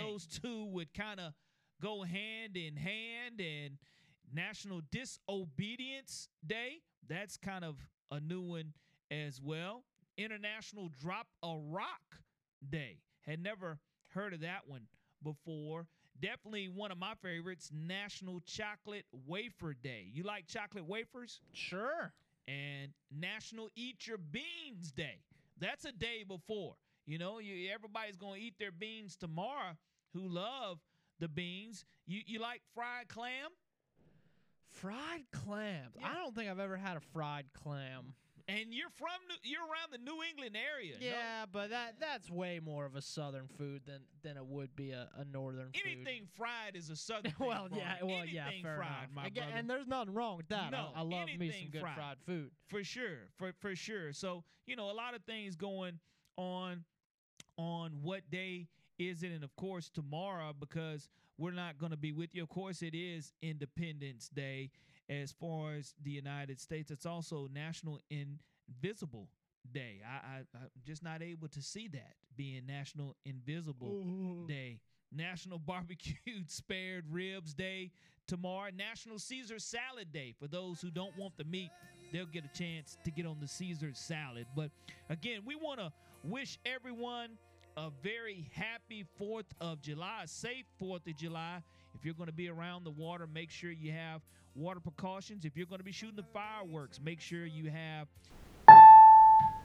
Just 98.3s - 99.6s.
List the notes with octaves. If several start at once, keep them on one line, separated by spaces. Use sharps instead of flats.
A5